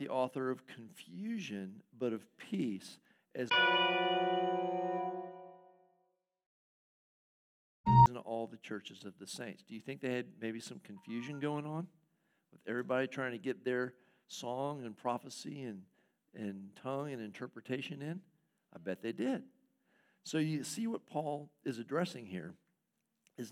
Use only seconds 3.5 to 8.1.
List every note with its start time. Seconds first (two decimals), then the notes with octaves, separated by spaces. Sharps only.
3.51 F3 F#3 F#4 B4 D5
7.86 B1 G#3 A#5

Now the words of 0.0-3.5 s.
the author of confusion, but of peace, as